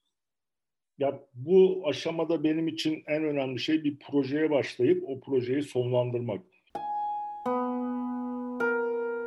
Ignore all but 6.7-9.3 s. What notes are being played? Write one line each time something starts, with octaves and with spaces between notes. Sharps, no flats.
G#5
B3
A#4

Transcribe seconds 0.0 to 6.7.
Ya bu aşamada benim için en önemli şey bir projeye başlayıp o projeyi sonlandırmak.